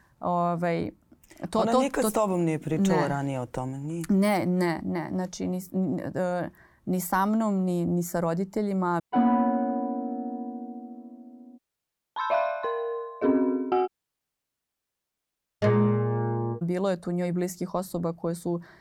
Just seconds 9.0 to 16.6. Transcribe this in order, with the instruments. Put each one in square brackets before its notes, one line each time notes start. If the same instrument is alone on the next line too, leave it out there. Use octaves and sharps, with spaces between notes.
[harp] A#3 B3 C#4 E4 F#5 B5
[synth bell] A5 B5 C6 E6 G6
D5 E5 F5 B5 C6 F#6
A#4 C6
C4 C#4 F#4 G#4 D#5
F#4 F#5 G#5 E6
[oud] A#2 G#3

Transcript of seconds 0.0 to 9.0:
ovaj, To, Ona to, nikad to, s tobom nije pričala ne. ranije o tome? Nije? Ne, ne, ne. Znači, ni, ni, e, ni sa mnom, ni, ni sa roditeljima.